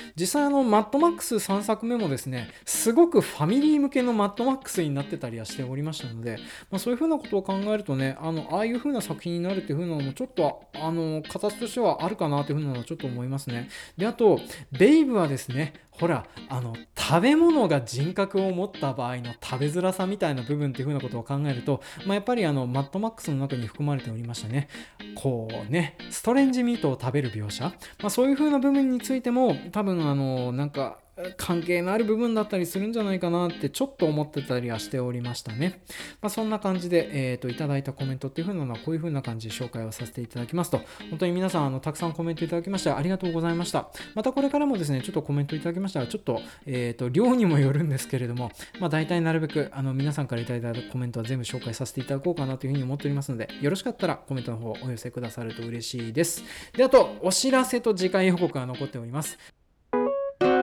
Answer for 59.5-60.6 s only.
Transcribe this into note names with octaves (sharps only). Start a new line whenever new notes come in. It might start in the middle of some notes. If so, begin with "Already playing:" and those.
B3 G#4 B4
C#5
C4 F#4 D5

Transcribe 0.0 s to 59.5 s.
実際あのマッドマックス3作目もですねすごくファミリー向けのマッドマックスになってたりはしておりましたので、まあ、そういうふうなことを考えるとねあのああいうふうな作品になるっていうふうなのもちょっとあの形としてはあるかなというふうなのはちょっと思いますね。であとベイブはですねほらあの食べ物が人格を持った場合の食べづらさみたいな部分っていう風なことを考えると、まあ、やっぱりあのマッドマックスの中に含まれておりましたね。こうねストレンジミートを食べる描写、まあ、そういう風な部分についても多分あのなんか関係のある部分だったりするんじゃないかなってちょっと思ってたりはしておりましたね。まあ、そんな感じで、えっ、ー、と、いただいたコメントっていう風なのはこういう風な感じで紹介をさせていただきますと、本当に皆さん、あの、たくさんコメントいただきましてありがとうございました。またこれからもですね、ちょっとコメントいただきましたら、ちょっと、えっ、ー、と、量にもよるんですけれども、まあ、大体なるべく、あの、皆さんからいただいたコメントは全部紹介させていただこうかなという風に思っておりますので、よろしかったらコメントの方お寄せくださると嬉しいです。で、あと、お知らせと次回予告が残っております。